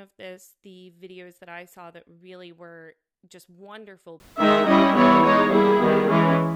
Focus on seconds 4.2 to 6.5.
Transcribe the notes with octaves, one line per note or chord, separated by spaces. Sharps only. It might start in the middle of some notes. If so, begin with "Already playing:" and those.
D#3 G#3 D#4 E5
G3 C#4 E4 D#5
E3 G3 B3 E4 C#5
G#3 D#4 C#5
G3 A#3 E4 G#4
D#3 G3 B3
E3 G#3 C#4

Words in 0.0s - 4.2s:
of this the videos that I saw that really were just wonderful